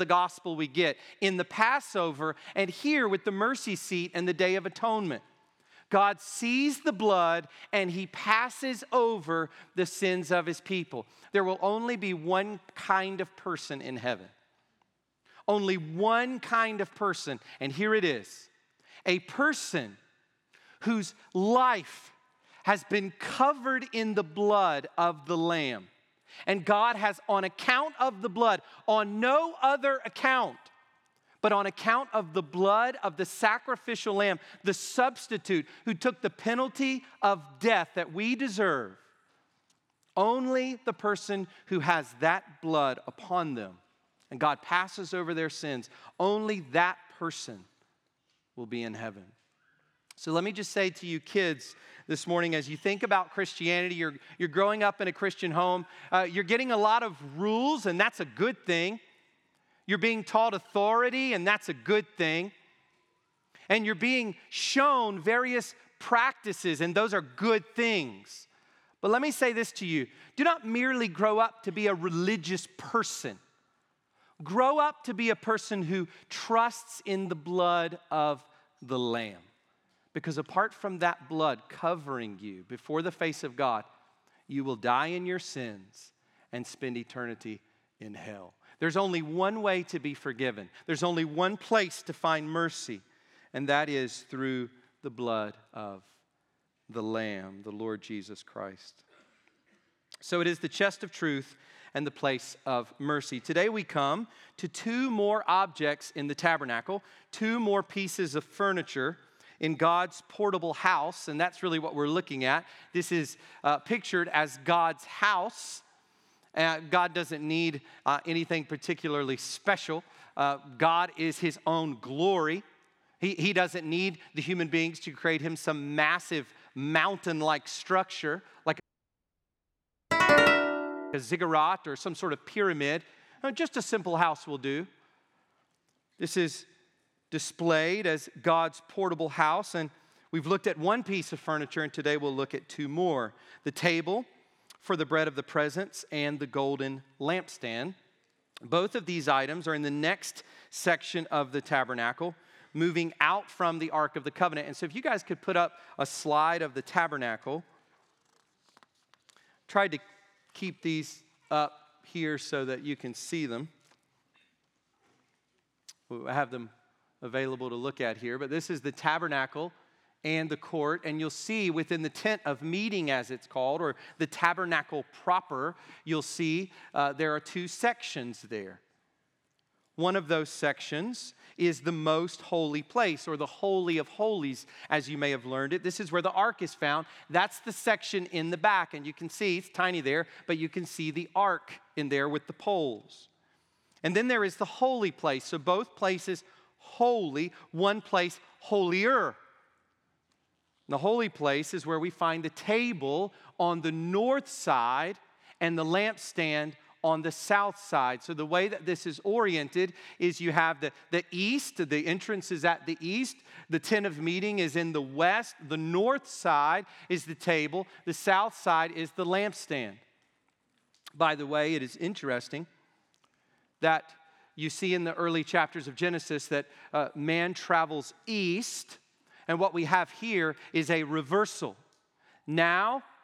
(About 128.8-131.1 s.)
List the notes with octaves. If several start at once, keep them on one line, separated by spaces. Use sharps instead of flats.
E4
F#4
D4
A#4
E5